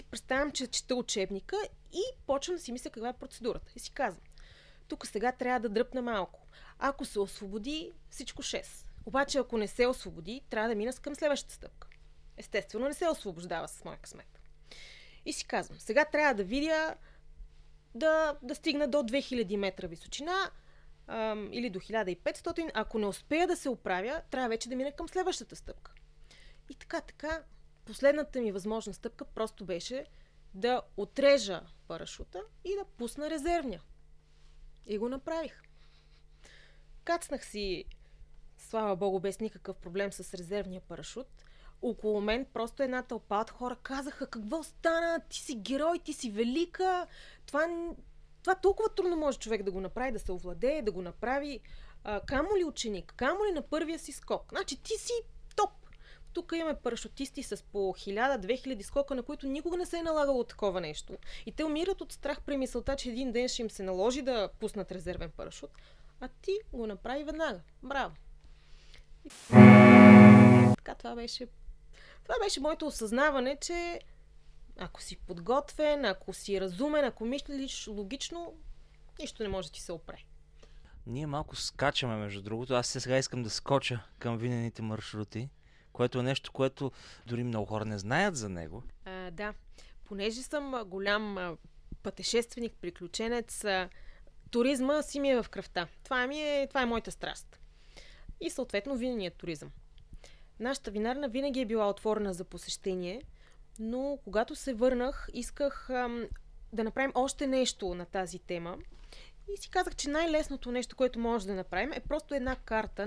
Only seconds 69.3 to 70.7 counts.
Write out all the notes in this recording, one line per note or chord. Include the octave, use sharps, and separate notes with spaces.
G#2 B2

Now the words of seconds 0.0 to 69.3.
представям, че чета учебника и почвам да си мисля каква е процедурата. И си казвам, тук сега трябва да дръпна малко. Ако се освободи, всичко 6. Обаче ако не се освободи, трябва да мина към следващата стъпка. Естествено, не се освобождава с моя късмет. И си казвам, сега трябва да видя да, да стигна до 2000 метра височина ам, или до 1500. Ако не успея да се оправя, трябва вече да мина към следващата стъпка. И така, така, последната ми възможна стъпка просто беше да отрежа парашута и да пусна резервния. И го направих. Кацнах си, слава богу, без никакъв проблем с резервния парашут– около мен просто една тълпа от хора казаха какво стана, ти си герой, ти си велика. Това, това толкова трудно може човек да го направи, да се овладее, да го направи. А, камо ли ученик, камо ли на първия си скок. Значи ти си топ. Тук имаме парашутисти с по 1000-2000 скока, на които никога не се е налагало такова нещо. И те умират от страх при мисълта, че един ден ще им се наложи да пуснат резервен парашут. А ти го направи веднага. Браво! И